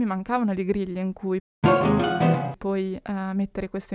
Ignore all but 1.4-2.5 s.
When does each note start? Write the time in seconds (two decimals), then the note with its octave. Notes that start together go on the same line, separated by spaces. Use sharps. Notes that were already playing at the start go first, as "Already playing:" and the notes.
1.64 D3 A3 F4 C5 C#5
1.81 D#2 C3 G#3
1.99 F3 F#5
2.20 E3 G3 B3 C5
2.34 C#3